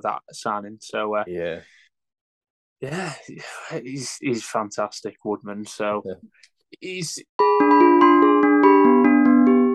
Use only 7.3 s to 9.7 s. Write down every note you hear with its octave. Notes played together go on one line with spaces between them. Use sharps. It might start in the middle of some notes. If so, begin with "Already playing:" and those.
G#4 B5
D4
B5
F4
D4 C6
G#4
D4
G4 B5
B3
D4
B3
G4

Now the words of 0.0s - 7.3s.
that signing. So uh, yeah, yeah, he's he's fantastic, Woodman. So. Yeah. He's